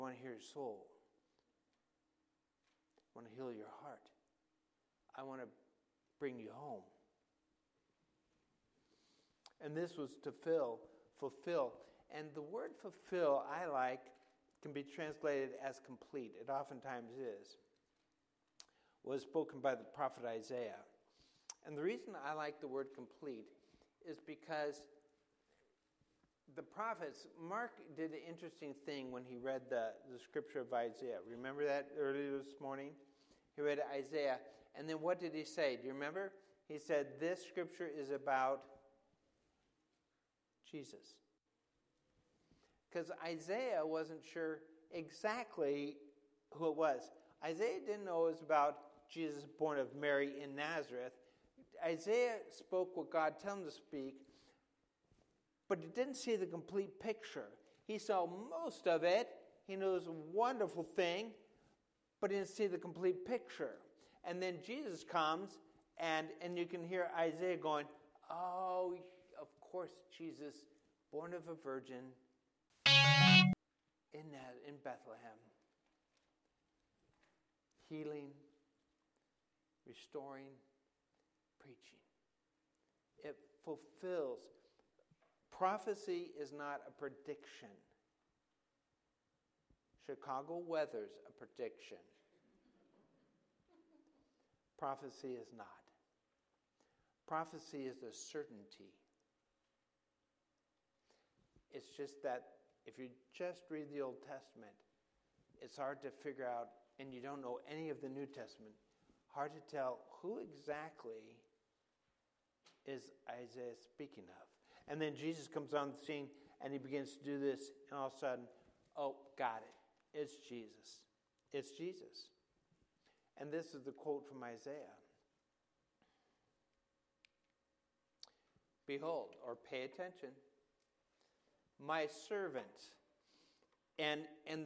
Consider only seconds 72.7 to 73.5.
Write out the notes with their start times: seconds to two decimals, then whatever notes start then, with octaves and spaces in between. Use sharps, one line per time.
72.87 C#3 C#4
73.04 D3
73.21 F#3
73.28 F#4